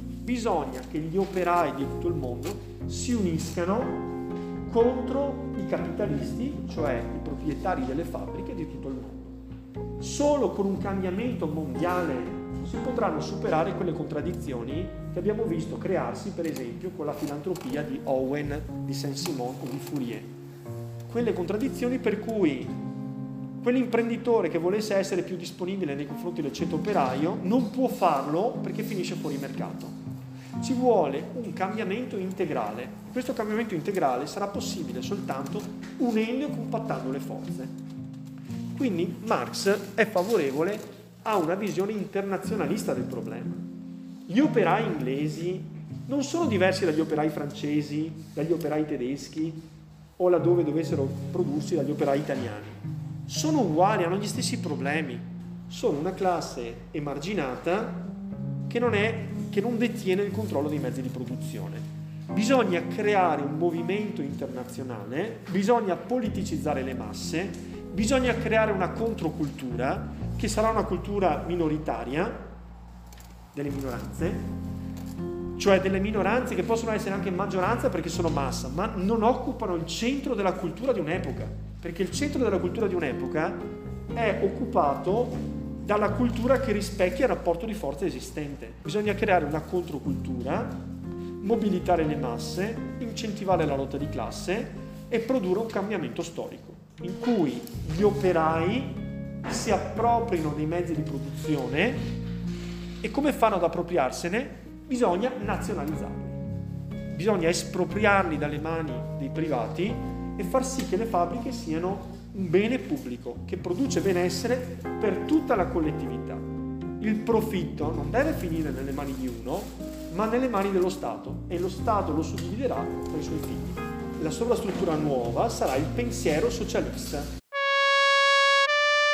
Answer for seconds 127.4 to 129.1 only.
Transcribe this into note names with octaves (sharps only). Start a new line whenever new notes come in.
C#5
D5